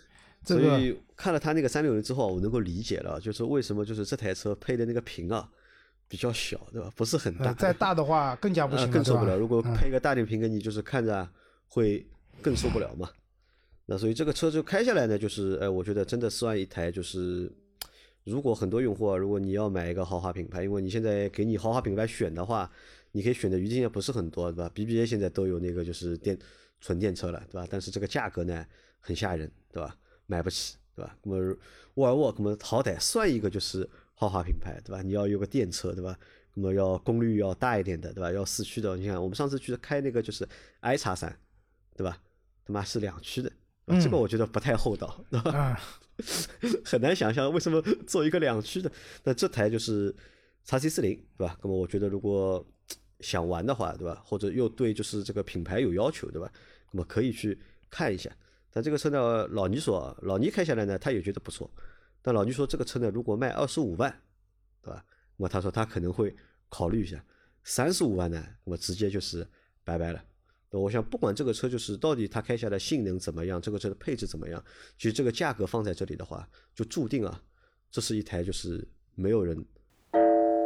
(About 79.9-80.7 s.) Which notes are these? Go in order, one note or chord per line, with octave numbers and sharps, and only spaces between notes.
E4 A4 D5 F5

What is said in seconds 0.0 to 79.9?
这个所以看了他那个三六零之后，我能够理解了，就是为什么就是这台车配的那个屏啊比较小，对吧？不是很大，呃再大的话 更加不行更受不了。如果嗯配个大点屏给你，就是看着会更受不了嘛。那所以这个车就开下来呢，就是哎，我觉得真的算一台就是，如果很多用户啊，如果你要买一个豪华品牌，因为你现在给你豪华品牌选的话，你可以选的余地也不是很多，对吧？BBA 现在都有那个就是电 纯电车了，对吧？但是这个价格呢很吓人，对吧？买不起，对吧？那么沃尔沃，那么好歹算一个就是豪华品牌，对吧？你要有个电车，对吧？那么要功率要大一点的，对吧？要四驱的。你看我们上次去开那个就是 i 叉三，对吧？他妈是两驱的，对吧这个我觉得不太厚道，对吧？啊，很难想象为什么做一个两驱的。那这台就是 叉 C 四零，对吧？那么我觉得如果想玩的话，对吧？或者又对就是这个品牌有要求，对吧？那么可以去看一下。但这个车呢，老倪说，老倪开下来呢，他也觉得不错。但老倪说，这个车呢，如果卖二十五万，对吧？那么他说他可能会考虑一下。三十五万呢，那么直接就是拜拜了。那我想，不管这个车就是到底它开下来性能怎么样，这个车的配置怎么样，其实这个价格放在这里的话，就注定啊，这是一台就是没有人